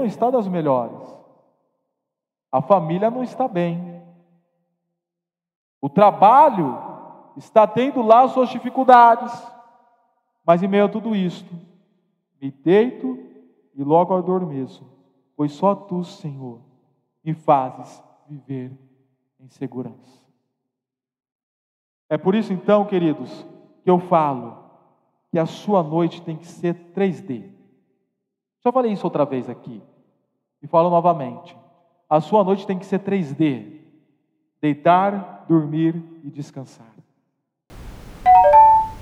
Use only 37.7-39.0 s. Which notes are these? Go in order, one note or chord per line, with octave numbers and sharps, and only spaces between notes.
F#5
A#5
D5
A5